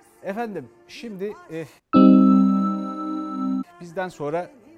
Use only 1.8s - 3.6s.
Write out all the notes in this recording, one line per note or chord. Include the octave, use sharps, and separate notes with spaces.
G3 C4 D#4 E6